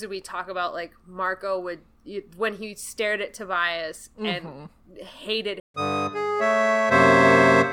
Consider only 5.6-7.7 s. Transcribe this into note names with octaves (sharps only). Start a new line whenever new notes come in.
G2 D3 D#6
G#4
A3 C#5 E5
F#2 C3 A#3 C5 C#5 E5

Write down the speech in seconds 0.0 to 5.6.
did we talk about like Marco would when he stared at Tobias and mm-hmm. hated